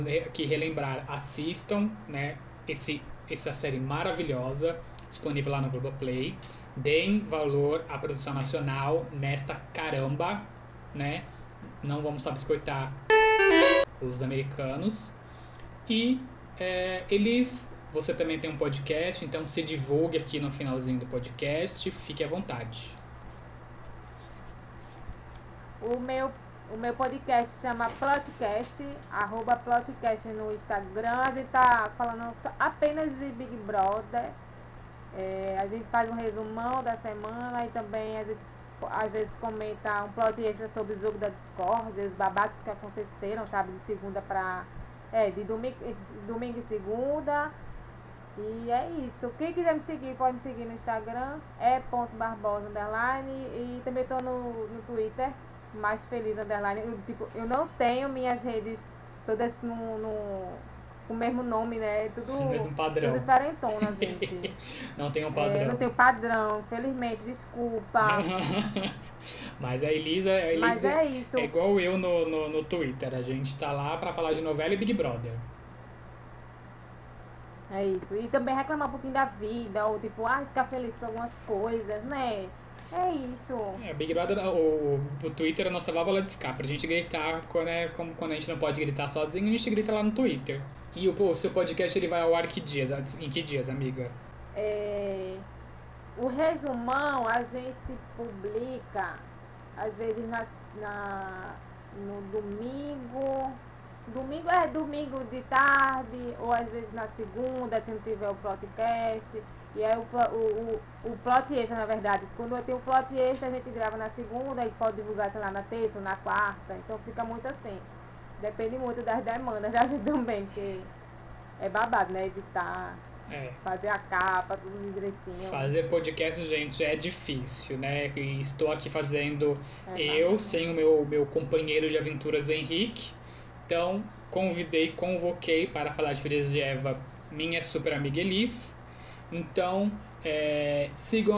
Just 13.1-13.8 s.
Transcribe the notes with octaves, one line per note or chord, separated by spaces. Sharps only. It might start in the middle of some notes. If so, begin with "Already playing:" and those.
Already playing: A4
G4
E4
C#5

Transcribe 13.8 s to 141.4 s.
os americanos. E é, eles, você também tem um podcast, então se divulgue aqui no finalzinho do podcast, fique à vontade. O meu, o meu podcast chama Plotcast, arroba Plotcast no Instagram. A gente tá falando apenas de Big Brother. É, a gente faz um resumão da semana e também a gente às vezes comenta um plot extra sobre o jogo da Discord, os babados que aconteceram, sabe, de segunda pra. É, de domingo, domingo e segunda. E é isso. Quem quiser me seguir, pode me seguir no Instagram, é ponto Barbosa underline. E também tô no, no Twitter, mais feliz underline. Eu, tipo, eu não tenho minhas redes todas no, no com o mesmo nome, né? Tudo O mesmo padrão. tudo diferentonas, gente. Não tem um É, padrão. não tem padrão, felizmente, desculpa. Mas a Elisa, a Elisa Mas é isso. é igual eu no, no, no Twitter. A gente tá lá pra falar de novela e Big Brother. É isso. E também reclamar um pouquinho da vida, ou tipo, ah, ficar feliz por algumas coisas, né? É isso. É, Big Brother, o, o Twitter é a nossa válvula de escape. Pra gente gritar quando, é, como, quando a gente não pode gritar sozinho, a gente grita lá no Twitter. E o, o seu podcast ele vai ao ar que dias? Em que dias, amiga? É, o resumão a gente publica às vezes na, na- no domingo. Domingo é domingo de tarde, ou às vezes na segunda, se não tiver o podcast. E aí o, o, o, o plot extra, na verdade. Quando eu tenho o plot extra, a gente grava na segunda e pode divulgar, sei lá, na terça ou na quarta. Então fica muito assim. Depende muito das demandas da gente também, porque é babado, né? Editar É. fazer a capa, tudo direitinho. Fazer podcast, gente, é difícil, né? E estou aqui fazendo É, eu tá. sem o meu, meu companheiro de aventuras Henrique. Então, convidei, convoquei para falar de Filhas de Eva minha super amiga Elis. Então, é, sigam